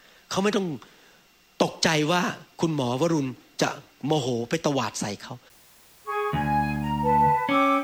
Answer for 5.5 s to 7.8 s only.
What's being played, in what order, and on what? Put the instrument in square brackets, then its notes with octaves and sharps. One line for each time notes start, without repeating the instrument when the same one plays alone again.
[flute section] G#4 C#6
[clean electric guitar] D2 [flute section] G#5
[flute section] A#5
B4 A5
[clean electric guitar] C#4 [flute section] G5 D6 E6